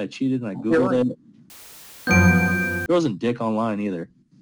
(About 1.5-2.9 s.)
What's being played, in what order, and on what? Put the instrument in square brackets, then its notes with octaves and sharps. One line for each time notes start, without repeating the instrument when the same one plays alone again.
[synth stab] F#2 F3 B3 [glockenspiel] G6 D7